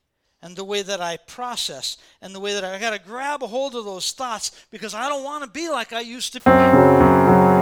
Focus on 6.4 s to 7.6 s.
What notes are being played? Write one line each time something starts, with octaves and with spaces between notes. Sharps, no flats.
F#2 C4
C#3 F#3
F#2
C#3 F#3